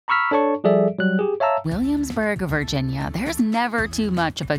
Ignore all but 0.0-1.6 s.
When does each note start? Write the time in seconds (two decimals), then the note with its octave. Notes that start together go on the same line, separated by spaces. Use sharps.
0.08 A#5 B5 C#6 E6 F6 B6
0.31 D4 A4 C#5 A5 C#6
0.64 F3 G3 G#4 A4 D5 E5
0.99 F#3 G3 F#6
1.19 G4 G#4
1.40 C#5 E5 F5 A5 A#5 E6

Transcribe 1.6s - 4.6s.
Williamsburg, Virginia, there's never too much of a